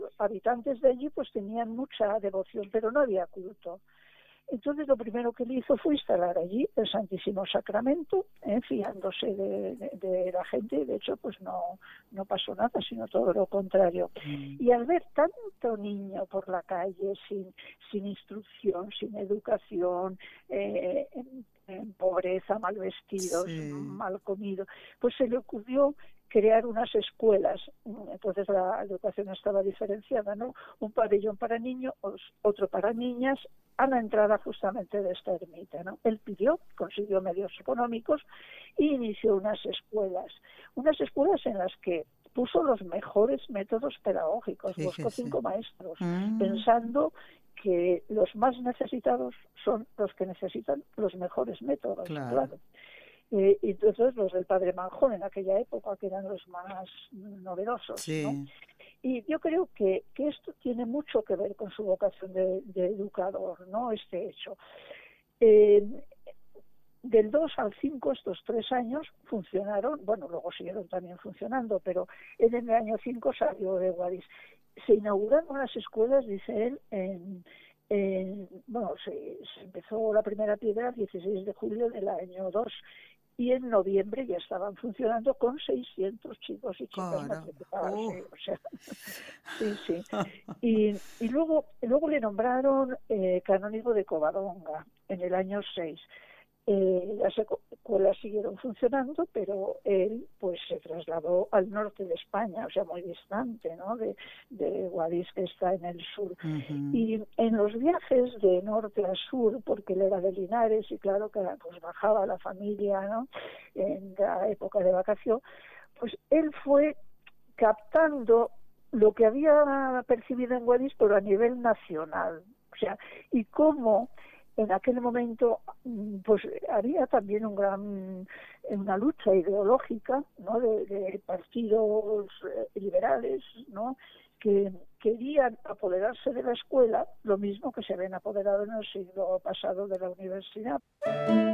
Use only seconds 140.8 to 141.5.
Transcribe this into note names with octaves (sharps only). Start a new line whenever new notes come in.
D5
D3 E5
A3 E4